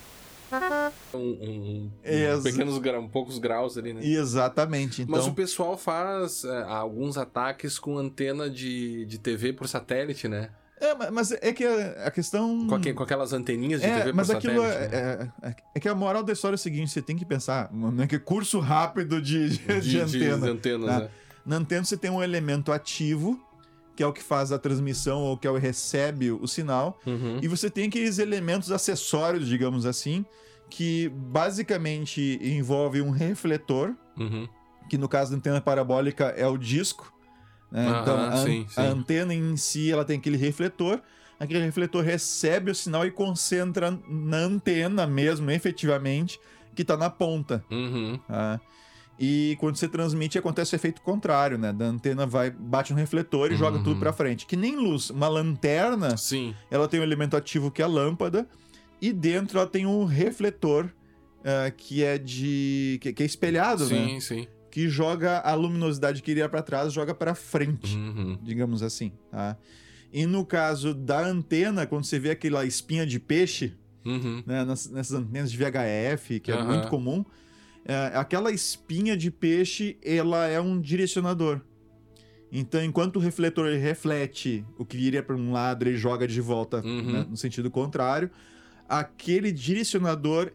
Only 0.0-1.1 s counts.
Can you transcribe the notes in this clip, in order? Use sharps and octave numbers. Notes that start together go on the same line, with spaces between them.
C4
F#4
D4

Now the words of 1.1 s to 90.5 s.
um, um, um pequenos um poucos graus ali, né? Exatamente. Então, Mas o pessoal faz é, alguns ataques com antena de, de TV por satélite, né? É, mas é que a, questão. Com, com, aquelas anteninhas de é, TV mas aquilo satélite, é, né? é, é, é, que a moral da história é o seguinte: você tem que pensar, não é que curso rápido de, de, de, de antena. De antenas, tá? né? Na antena você tem um elemento ativo, que é o que faz a transmissão ou que é o que recebe o sinal, uhum. e você tem aqueles elementos acessórios, digamos assim, que basicamente envolve um refletor, uhum. que no caso da antena parabólica é o disco. Né? então a, sim, sim. a antena em si ela tem aquele refletor aquele refletor recebe o sinal e concentra na antena mesmo, efetivamente, que está na ponta. Uhum. Tá? E quando você transmite, acontece o efeito contrário, né? Da antena vai, bate no refletor e uhum. joga tudo para frente. Que nem luz. Uma lanterna, Sim. ela tem um elemento ativo que é a lâmpada, e dentro ela tem um refletor uh, que é de. Que, que é espelhado, sim, né? Sim, sim. Que joga a luminosidade que iria para trás, joga para frente, uhum. digamos assim, tá? E no caso da antena, quando você vê aquela espinha de peixe, uhum. né, nessas antenas de VHF, que é uhum. muito comum, é, aquela espinha de peixe, ela é um direcionador. Então, enquanto o refletor reflete o que iria para um lado, ele joga de volta uhum. né, no sentido contrário, aquele direcionador,